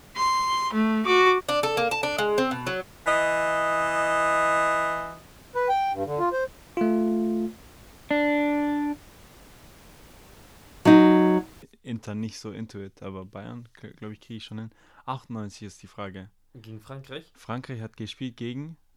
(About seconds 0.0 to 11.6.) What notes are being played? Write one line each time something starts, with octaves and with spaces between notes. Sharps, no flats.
C6
A3
F#4 D6
D4
A4
A#3
A5
D4
G#3
C4
B2
F#3
E3 D#5
B4
G5
G2
D3
F4
C5
A3 F4
D4
F#3 D#4